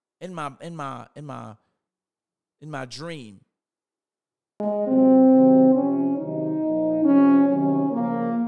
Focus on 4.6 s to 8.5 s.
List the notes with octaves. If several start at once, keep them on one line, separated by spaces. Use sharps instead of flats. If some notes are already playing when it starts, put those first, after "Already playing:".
Already playing: G#3
C3 F#3 C4
C3 D#3 F#3
C3 F3 C#4
C3 D#3 F#3 D#4
A#2 F3
C3 F3 C#4
C3 D#3 F#3 C#4
C#3 F3 A#3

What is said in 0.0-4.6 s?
in my in my in my in my dream